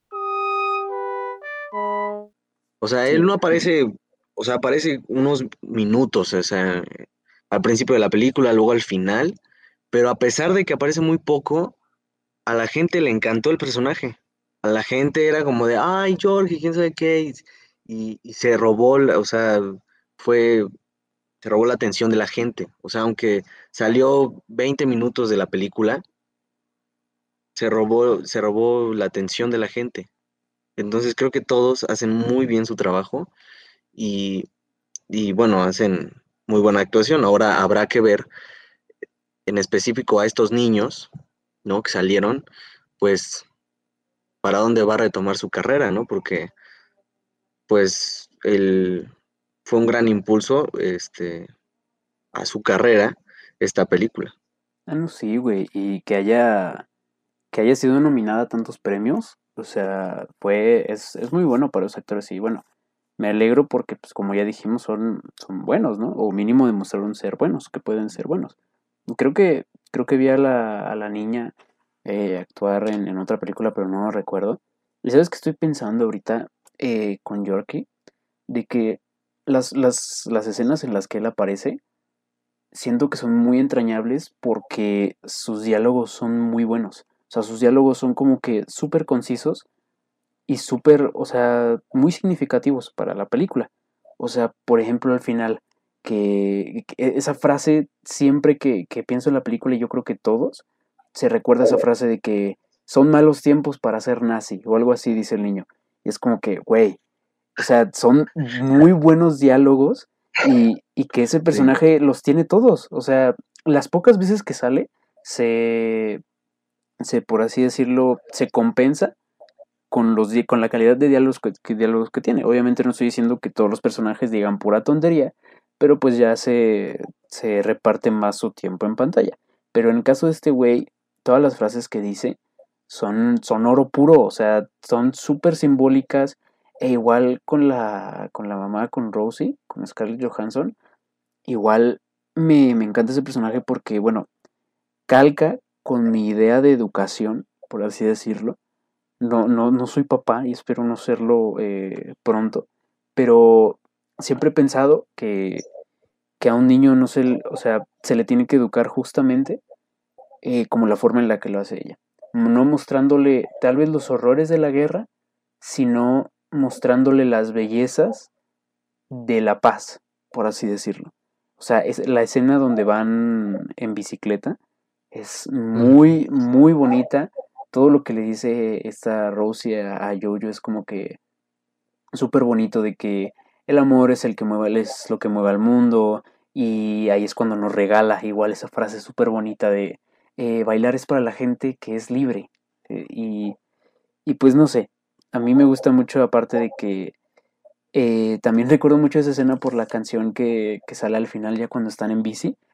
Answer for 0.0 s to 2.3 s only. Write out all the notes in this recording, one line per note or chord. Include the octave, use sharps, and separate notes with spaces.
G4 D#6
B4
D5
G#3 B5